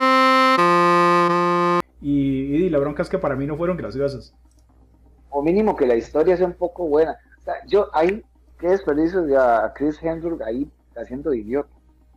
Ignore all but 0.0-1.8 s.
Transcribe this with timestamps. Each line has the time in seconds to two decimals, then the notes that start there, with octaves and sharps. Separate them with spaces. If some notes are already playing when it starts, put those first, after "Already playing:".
Already playing: C4
0.58 F3
1.29 F3